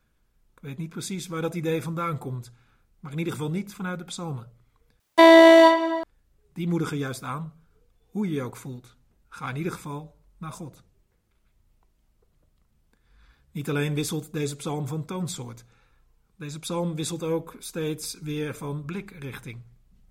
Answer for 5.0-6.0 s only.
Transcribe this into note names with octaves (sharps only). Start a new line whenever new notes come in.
E4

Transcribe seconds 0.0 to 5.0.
Ik weet niet precies waar dat idee vandaan komt, maar in ieder geval niet vanuit de psalmen.